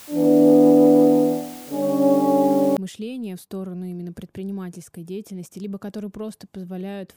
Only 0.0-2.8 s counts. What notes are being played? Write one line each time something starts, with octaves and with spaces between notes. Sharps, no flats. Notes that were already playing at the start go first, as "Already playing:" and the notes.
E3 B3 D4
D3 G3 C#4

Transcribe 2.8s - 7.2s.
мышление в сторону именно предпринимательской деятельности, либо которые просто позволяют